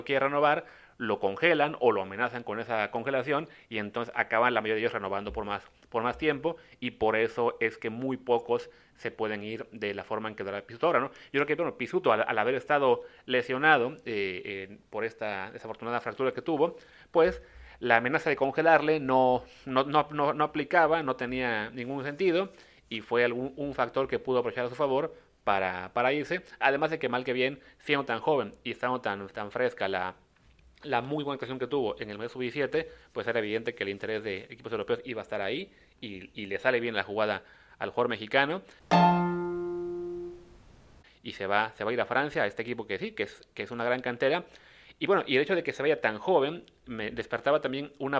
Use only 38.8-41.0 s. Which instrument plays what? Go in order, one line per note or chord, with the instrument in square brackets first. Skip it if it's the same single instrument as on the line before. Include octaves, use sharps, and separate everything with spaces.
[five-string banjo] F3 A5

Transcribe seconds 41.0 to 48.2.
y se va, se va a ir a Francia, a este equipo que sí, que es, que es una gran cantera. Y bueno, y el hecho de que se vaya tan joven me despertaba también una